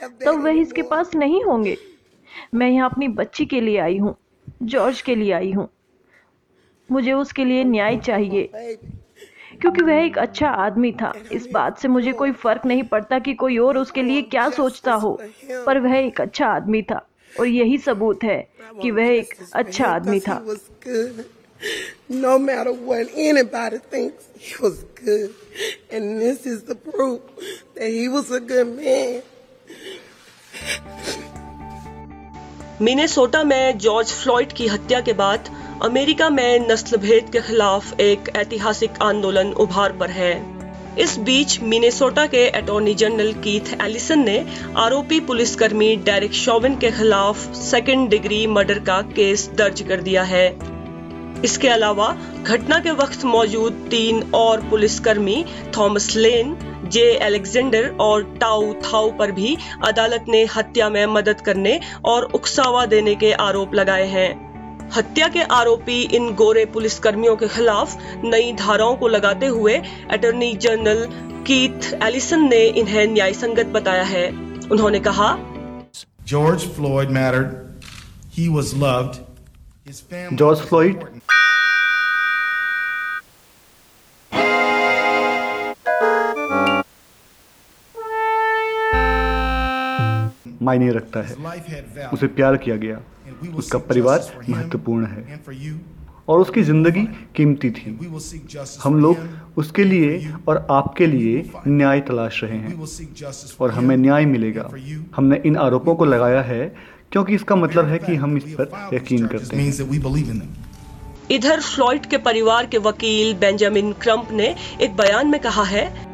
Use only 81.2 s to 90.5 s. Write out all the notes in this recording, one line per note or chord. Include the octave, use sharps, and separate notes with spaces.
D#6 F#6 G6 A#6 D7
B3 D#4 G#4 C5 F5
B4 D#5 F5 G#6
A#3 G#4 A4 G#6
D4 D6
G2 C#4
C#5 D7 F7
A4
A1 C4
A2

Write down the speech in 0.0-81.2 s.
तब वह इसके पास नहीं होंगे। मैं यहाँ अपनी बच्ची के लिए आई हूँ जॉर्ज के लिए आई हूँ। मुझे उसके लिए न्याय चाहिए क्योंकि वह एक अच्छा आदमी था इस बात से मुझे कोई फ़र्क नहीं पड़ता कि कोई और उसके लिए क्या सोचता हो पर वह एक अच्छा आदमी था और यही सबूत है कि वह एक अच्छा आदमी था No matter what anybody thinks, he was good. And this is the proof that he was a good man. Minnesota में जॉर्ज फ्लॉइड की हत्या के बाद अमेरिका में नस्ल भेद के खिलाफ एक ऐतिहासिक आंदोलन उभार पर है। इस बीच मिनेसोटा के अटॉर्नी जनरल कीथ एलिसन ने आरोपी पुलिसकर्मी डेरिक शोविन के खिलाफ सेकेंड डिग्री मर्डर का केस दर्ज कर दिया है। इसके अलावा घटना के वक्त मौजूद तीन और पुलिसकर्मी थॉमस लेन, जे एलेक्जेंडर और टाउ थाउ पर भी अदालत ने हत्या में मदद करने और उकसावा देने के आरोप लगाए हैं। हत्या के आरोपी इन गोरे पुलिसकर्मियों के खिलाफ नई धाराओं को लगाते हुए अटॉर्नी जनरल कीथ एलिसन ने इन्हें न्याय संगत बताया है। उन्होंने कहा George Floyd mattered he was loved George Floyd